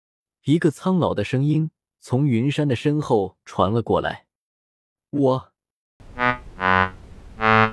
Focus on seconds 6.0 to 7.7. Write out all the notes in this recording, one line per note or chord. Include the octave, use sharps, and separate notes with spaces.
B2
F#2
A2